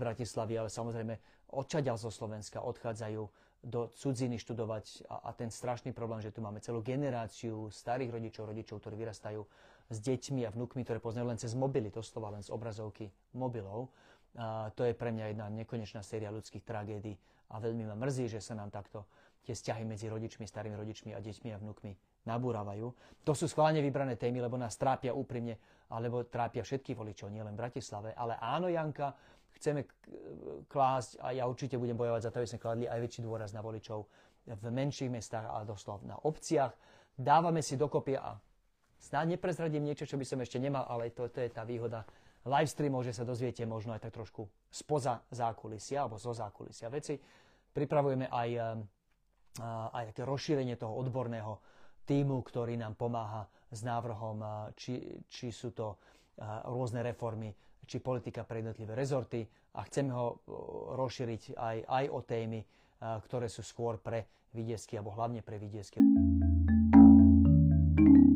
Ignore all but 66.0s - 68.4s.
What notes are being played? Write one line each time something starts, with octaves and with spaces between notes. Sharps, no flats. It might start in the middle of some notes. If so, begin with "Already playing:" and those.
Already playing: A3 C#4
E2
E2
A3
E2 A3 C#4
E2
D#3
E2
G#3 D#4
C#4
B3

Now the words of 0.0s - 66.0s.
Bratislavy, ale samozrejme odčaďal zo Slovenska, odchádzajú do cudziny študovať a, a ten strašný problém, že tu máme celú generáciu starých rodičov, rodičov, ktorí vyrastajú s deťmi a vnúkmi, ktoré poznajú len cez mobily, doslova len z obrazovky mobilov. A to je pre mňa jedna nekonečná séria ľudských tragédií a veľmi ma mrzí, že sa nám takto tie vzťahy medzi rodičmi, starými rodičmi a deťmi a vnúkmi nabúravajú. To sú schválne vybrané témy, lebo nás trápia úprimne, alebo trápia všetkých voličov, nielen v Bratislave. Ale áno, Janka, chceme klásť, a ja určite budem bojovať za to, aby sme kladli aj väčší dôraz na voličov v menších mestách, ale doslov na obciach. Dávame si dokopy a snáď neprezradím niečo, čo by som ešte nemal, ale to, to je tá výhoda live streamov, že sa dozviete možno aj tak trošku spoza zákulisia alebo zo zákulisia veci. Pripravujeme aj, aj také rozšírenie toho odborného týmu, ktorý nám pomáha s návrhom, či, či sú to rôzne reformy, či politika pre jednotlivé rezorty a chceme ho rozšíriť aj, aj o témy, ktoré sú skôr pre vidiesky alebo hlavne pre vidiesky